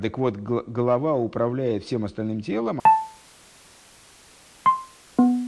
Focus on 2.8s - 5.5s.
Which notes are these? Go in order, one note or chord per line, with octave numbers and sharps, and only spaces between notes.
A5
C6
B3